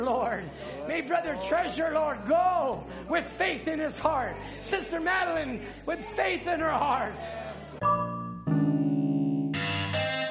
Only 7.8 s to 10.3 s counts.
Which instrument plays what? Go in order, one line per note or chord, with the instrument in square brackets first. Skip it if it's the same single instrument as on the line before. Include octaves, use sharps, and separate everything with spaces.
[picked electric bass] A#1 [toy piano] D5 B5 D6
[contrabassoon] C#2 [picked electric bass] D#3 D4
[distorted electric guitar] G2
[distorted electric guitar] C4 [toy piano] D#5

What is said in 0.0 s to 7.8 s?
Lord. May Brother Treasure, Lord, go with faith in his heart. Sister Madeline with faith in her heart.